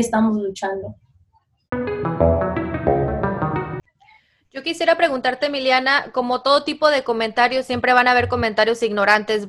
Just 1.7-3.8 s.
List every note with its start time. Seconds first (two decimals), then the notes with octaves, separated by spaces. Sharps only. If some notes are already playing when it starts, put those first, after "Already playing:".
1.72 B3
1.87 G#4
2.05 E3
2.20 E2
2.41 F#3
2.57 E4
2.74 D#4
2.87 C#2
3.08 A3
3.23 G3
3.42 D#3
3.56 F#4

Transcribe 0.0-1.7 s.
estamos luchando.